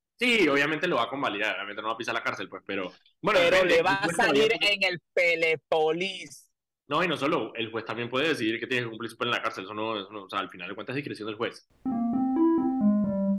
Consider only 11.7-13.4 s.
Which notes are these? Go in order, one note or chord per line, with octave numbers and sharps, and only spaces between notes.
C4
A#3
C4
E4
C4
G#3
G3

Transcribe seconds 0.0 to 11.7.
Sí, obviamente lo va a convalidar, obviamente no va a pisar la cárcel, pues, pero bueno. Pero le va a salir en el Pelepolis. No, y no solo, el juez también puede decidir que tiene que cumplir su pena en la cárcel, eso no, o sea, al final de cuentas es discreción del juez.